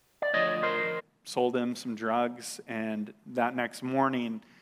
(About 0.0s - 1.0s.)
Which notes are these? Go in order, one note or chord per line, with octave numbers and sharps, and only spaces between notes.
D5
D2 D3 F3 C#5 D#5
A#4 C5